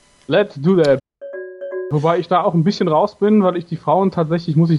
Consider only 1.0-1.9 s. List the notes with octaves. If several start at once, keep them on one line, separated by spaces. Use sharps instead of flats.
C#5
F#4 D5
C#5
F#4 D5